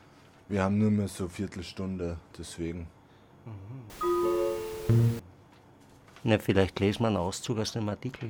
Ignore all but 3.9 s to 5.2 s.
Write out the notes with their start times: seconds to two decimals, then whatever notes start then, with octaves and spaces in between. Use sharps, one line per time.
4.01 F4 D#6
4.23 A4 C#5
4.89 A#2 A#3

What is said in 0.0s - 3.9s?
Wir haben nur mehr so eine Viertelstunde, deswegen.